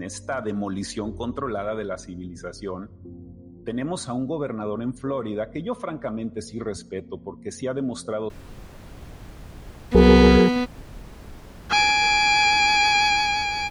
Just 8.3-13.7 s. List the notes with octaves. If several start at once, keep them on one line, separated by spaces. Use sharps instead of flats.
C2 F#3 B3 G#4 A#4
G#5 D7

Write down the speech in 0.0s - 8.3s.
esta demolición controlada de la civilización, tenemos a un gobernador en Florida que yo francamente sí respeto porque sí ha demostrado